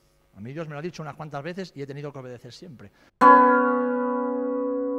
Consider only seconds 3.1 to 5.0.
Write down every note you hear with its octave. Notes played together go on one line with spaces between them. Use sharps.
B3 C#4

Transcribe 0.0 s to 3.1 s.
A mí Dios me lo ha dicho unas cuantas veces y he tenido que obedecer siempre.